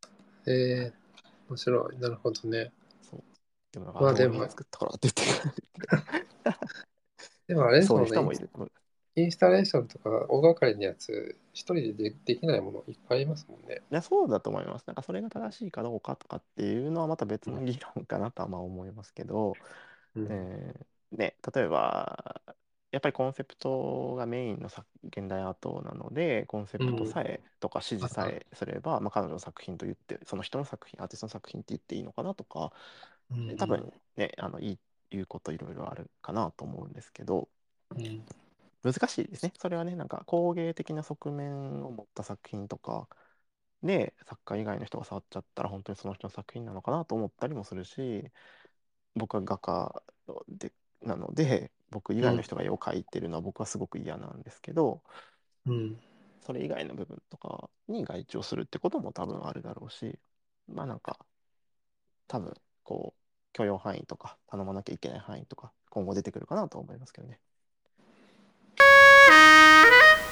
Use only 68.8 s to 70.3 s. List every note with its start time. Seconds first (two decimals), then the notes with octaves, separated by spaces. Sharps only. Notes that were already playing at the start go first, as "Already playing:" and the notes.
Already playing: C#5
69.29 D#4
69.84 A#4
69.90 B4
70.01 D#5